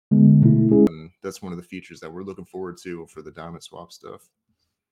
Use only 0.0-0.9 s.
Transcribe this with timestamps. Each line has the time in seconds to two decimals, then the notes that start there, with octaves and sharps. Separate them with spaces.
0.11 D3 G#3 B3
0.41 B2 A3 E4
0.71 G#3 C#4 E4 G#4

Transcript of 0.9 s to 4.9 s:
And that's one of the features that we're looking forward to for the Diamond Swap stuff.